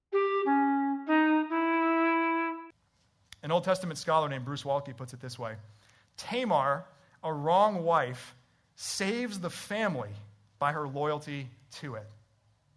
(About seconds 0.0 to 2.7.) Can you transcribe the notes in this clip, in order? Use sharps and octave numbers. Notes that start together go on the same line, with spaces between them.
G4
C#4
D#4
E4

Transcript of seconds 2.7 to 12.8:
An Old Testament scholar named Bruce Waltke puts it this way Tamar, a wrong wife, saves the family by her loyalty to it.